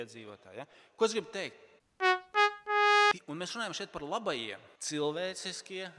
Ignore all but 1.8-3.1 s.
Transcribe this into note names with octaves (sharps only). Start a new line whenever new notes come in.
F#4
G#4
G#4